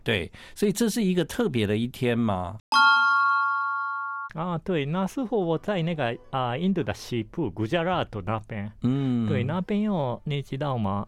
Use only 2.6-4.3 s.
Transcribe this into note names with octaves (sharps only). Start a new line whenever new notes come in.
A5 C#6 F6